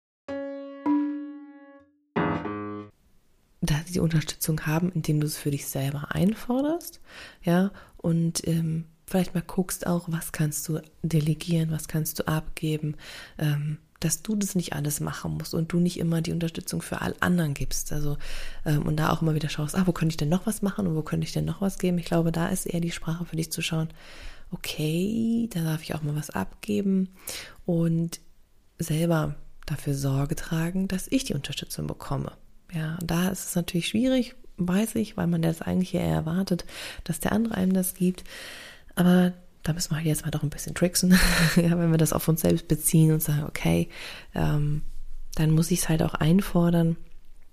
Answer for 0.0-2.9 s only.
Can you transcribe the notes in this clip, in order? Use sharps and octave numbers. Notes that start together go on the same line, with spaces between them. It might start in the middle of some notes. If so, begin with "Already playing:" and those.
C#4
D4
G1 E2 G#2
G#2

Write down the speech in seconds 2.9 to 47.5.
die Unterstützung haben, indem du es für dich selber einforderst, ja, und ähm, vielleicht mal guckst auch, was kannst du delegieren, was kannst du abgeben, ähm, dass du das nicht alles machen musst und du nicht immer die Unterstützung für all anderen gibst. Also ähm, und da auch immer wieder schaust, ah, wo könnte ich denn noch was machen und wo könnte ich denn noch was geben? Ich glaube, da ist eher die Sprache für dich zu schauen, okay, da darf ich auch mal was abgeben und selber dafür Sorge tragen, dass ich die Unterstützung bekomme. Ja, da ist es natürlich schwierig, weiß ich, weil man das eigentlich eher erwartet, dass der andere einem das gibt. Aber da müssen wir halt jetzt mal doch ein bisschen tricksen, ja, wenn wir das auf uns selbst beziehen und sagen, okay, ähm, dann muss ich es halt auch einfordern